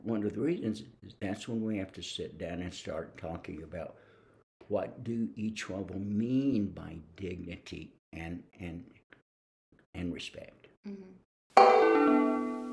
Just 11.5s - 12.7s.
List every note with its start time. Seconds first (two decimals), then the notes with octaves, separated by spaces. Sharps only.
11.57 G4 B4
11.70 A4
11.82 E4
11.95 D4
12.07 B3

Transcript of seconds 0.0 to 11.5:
one of the reasons is that's when we have to sit down and start talking about what do each of them mean by dignity and and and respect. Mm-hmm.